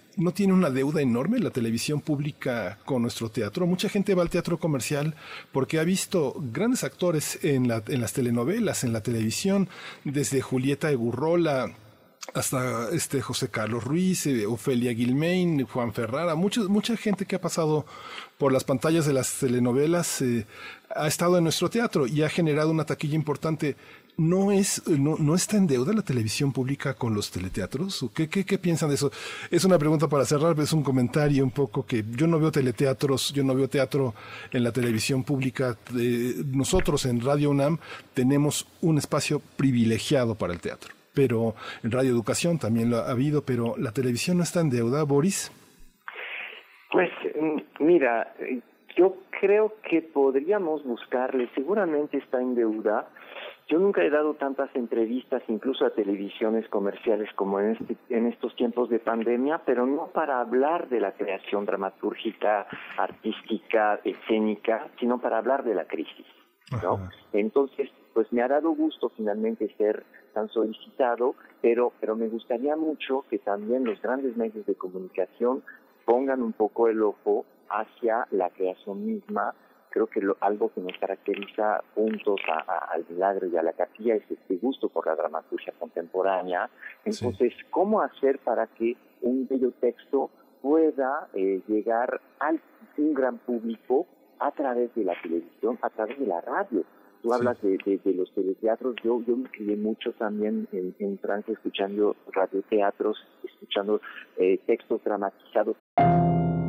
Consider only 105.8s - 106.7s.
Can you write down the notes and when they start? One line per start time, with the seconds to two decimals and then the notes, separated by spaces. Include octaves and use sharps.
105.98 E1 E2 C3 F3 F5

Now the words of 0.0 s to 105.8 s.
no tiene una deuda enorme la televisión pública con nuestro teatro. Mucha gente va al teatro comercial porque ha visto grandes actores en, la, en las telenovelas, en la televisión, desde Julieta Egurrola, hasta este José Carlos Ruiz, eh, Ofelia Gilmain, Juan Ferrara, mucho, mucha gente que ha pasado por las pantallas de las telenovelas eh, ha estado en nuestro teatro y ha generado una taquilla importante. ¿No es, no, no está en deuda la televisión pública con los teleteatros? ¿Qué, qué, qué piensan de eso? Es una pregunta para cerrar, es un comentario un poco que yo no veo teleteatros, yo no veo teatro en la televisión pública. Eh, nosotros en Radio UNAM tenemos un espacio privilegiado para el teatro pero en Radio Educación también lo ha habido, pero la televisión no está en deuda, Boris. Pues mira, yo creo que podríamos buscarle, seguramente está en deuda. Yo nunca he dado tantas entrevistas, incluso a televisiones comerciales como en, este, en estos tiempos de pandemia, pero no para hablar de la creación dramatúrgica, artística, escénica, sino para hablar de la crisis. ¿no? Entonces, pues me ha dado gusto finalmente ser tan solicitado, pero, pero me gustaría mucho que también los grandes medios de comunicación pongan un poco el ojo hacia la creación misma. Creo que lo, algo que nos caracteriza juntos a, al milagro y a la capilla es este gusto por la dramaturgia contemporánea. Entonces, sí. ¿cómo hacer para que un bello texto pueda eh, llegar a un gran público a través de la televisión, a través de la radio? Tú hablas de, de, de, los teleteatros, yo, yo me crié mucho también en, en Francia escuchando radioteatros, escuchando eh, textos dramatizados